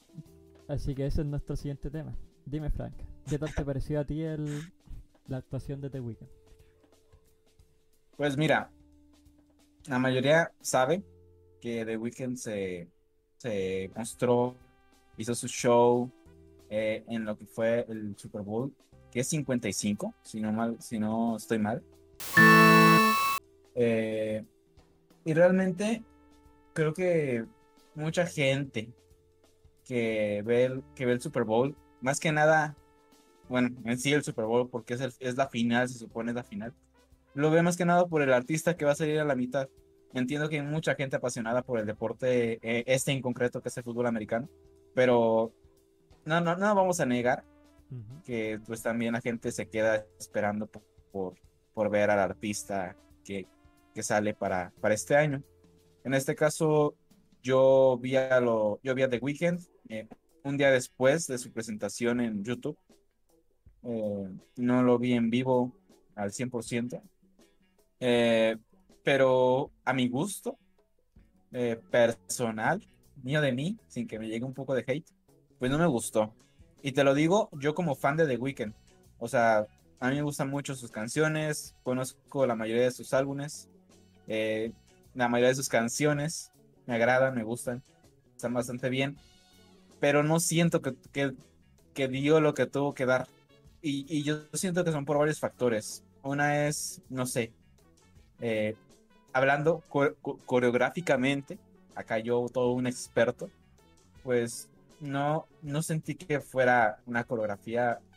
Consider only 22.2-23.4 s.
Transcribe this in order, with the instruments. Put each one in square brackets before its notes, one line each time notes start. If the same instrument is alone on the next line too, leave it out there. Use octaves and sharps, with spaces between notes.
[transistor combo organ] E3 [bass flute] A3 [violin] C#6 E6 [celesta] A6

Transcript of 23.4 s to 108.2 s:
Eh, y realmente creo que mucha gente que ve, el, que ve el Super Bowl, más que nada, bueno, en sí el Super Bowl, porque es, el- es la final, se supone es la final, lo ve más que nada por el artista que va a salir a la mitad. Entiendo que hay mucha gente apasionada por el deporte, eh, este en concreto, que es el fútbol americano, pero no, no, no vamos a negar Que pues también la gente se queda esperando por, por, por ver al artista que, que sale para, para este año. En este caso, yo vi a, lo, yo vi a The Weeknd eh, un día después de su presentación en YouTube. Eh, no lo vi en vivo al 100%. Eh, pero a mi gusto eh, personal, mío de mí, sin que me llegue un poco de hate, pues no me gustó. Y te lo digo yo como fan de The Weeknd. O sea, a mí me gustan mucho sus canciones, conozco la mayoría de sus álbumes, la mayoría de sus canciones me agradan, me gustan, están bastante bien, pero no siento que, que, que dio lo que tuvo que dar. Y, y, yo siento que son por varios factores. Una es, no sé, eh, hablando coreográficamente, acá yo todo un experto, pues no, no sentí que fuera una coreografía